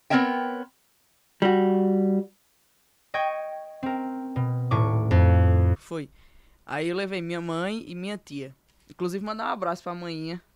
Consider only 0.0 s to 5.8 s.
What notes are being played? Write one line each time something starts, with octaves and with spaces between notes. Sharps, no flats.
B3 C4 A#4 C#5 E5 G5
G3 F#4
D#5 G5 C#6 G#6
C4 A#4
B2
D#1 A2 C#6 D6
F2